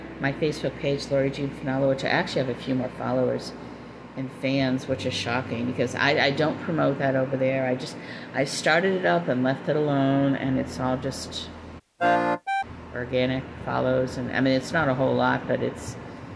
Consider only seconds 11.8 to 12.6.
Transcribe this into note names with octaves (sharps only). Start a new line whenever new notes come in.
A#2 F3 D4 F4 C5 F5
G5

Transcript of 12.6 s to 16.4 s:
organic follows, and I mean it's not a whole lot, but it's